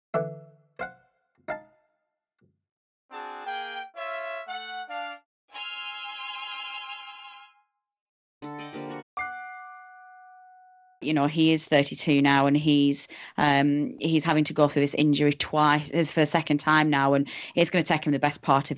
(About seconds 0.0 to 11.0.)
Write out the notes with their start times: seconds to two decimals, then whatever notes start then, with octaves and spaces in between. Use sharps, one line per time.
0.14 D3 E3 E5
0.79 C5 F5 F#5
1.48 D#4 F5 A5
3.11 C4 D4 F#4 G#4 A5
3.46 A#3 G#4 G5
3.96 F4 C#5 E5
4.48 A3 F#5
4.88 D4 F5
5.52 G#5 C6 E6 F6
8.42 D3 A4
8.58 D5 D#5 G5
8.73 D3 F3 A#3 G4
8.89 G3 F#4 C#6
9.17 F#5 D6 F#6 C7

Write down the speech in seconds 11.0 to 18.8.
You know, he is 32 now, and he's um, he's having to go through this injury twice. For a second time now, and it's going to take him the best part of